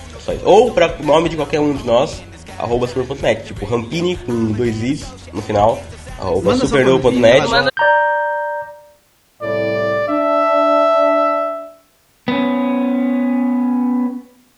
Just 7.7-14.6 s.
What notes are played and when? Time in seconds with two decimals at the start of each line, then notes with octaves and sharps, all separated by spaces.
7.77 D5 A#5 G6
9.42 C2 A2 D5
10.08 D4 E5
12.28 B3 C#4